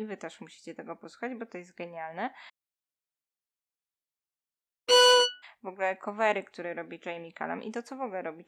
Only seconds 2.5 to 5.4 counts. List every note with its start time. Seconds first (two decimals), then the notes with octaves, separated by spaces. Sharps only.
4.89 B4 F#6